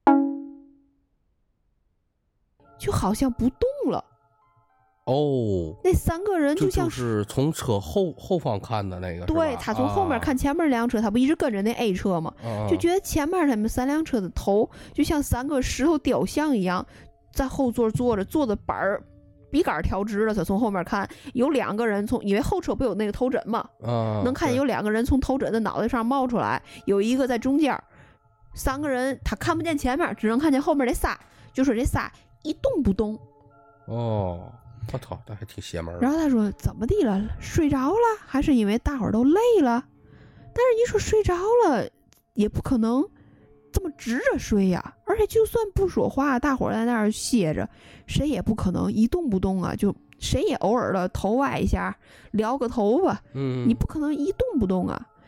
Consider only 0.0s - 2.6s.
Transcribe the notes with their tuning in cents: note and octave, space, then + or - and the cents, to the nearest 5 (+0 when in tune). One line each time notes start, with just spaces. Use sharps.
C#4 +0 E4 -40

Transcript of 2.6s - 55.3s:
就好像不动了。哦，那三个人就像就是从车后后方看的那个，对他从后面看前面那辆车，他不一直跟着那 A 车吗？啊，就觉得前面他们三辆车的头就像三个石头雕像一样，在后座坐着，坐的板儿笔杆儿调直了。他从后面看，有两个人从，因为后车不有那个头枕嘛，啊，能看见有两个人从头枕的脑袋上冒出来，有一个在中间，三个人他看不见前面，只能看见后面那仨，就说这仨一动不动。哦，我操，这还挺邪门儿然后他说怎么地了？睡着了，还是因为大伙儿都累了？但是你说睡着了，也不可能这么直着睡呀。而且就算不说话，大伙儿在那儿歇着，谁也不可能一动不动啊。就谁也偶尔的头歪一下，撩个头发，嗯，你不可能一动不动啊。